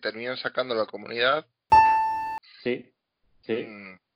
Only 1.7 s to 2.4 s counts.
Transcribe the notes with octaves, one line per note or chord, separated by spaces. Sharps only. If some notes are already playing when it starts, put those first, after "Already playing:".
A5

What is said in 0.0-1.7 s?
terminan sacando la comunidad